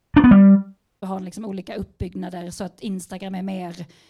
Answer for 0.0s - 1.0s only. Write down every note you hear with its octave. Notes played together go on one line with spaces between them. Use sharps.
D4
B3
G3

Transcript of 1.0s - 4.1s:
och har liksom olika uppbyggnader. Så att Instagram är mer